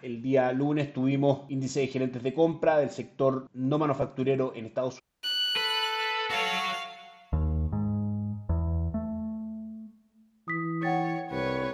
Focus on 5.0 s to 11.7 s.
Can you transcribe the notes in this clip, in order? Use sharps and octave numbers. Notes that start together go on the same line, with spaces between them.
F#6
A4 B4
F#4 C#5 F5
D#2
G#2
E2
A3
E3 D#6 B6
C#5 F#5 G5 A6
C2 B4 C#5